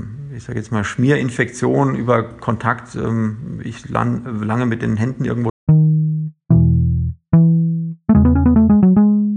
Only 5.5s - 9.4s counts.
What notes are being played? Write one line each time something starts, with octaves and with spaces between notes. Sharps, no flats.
D#3
E2 B2 E3
E3
A3
E2 C#3 G#3
B3
C#4
B3
A3
G#3
F#3
G#3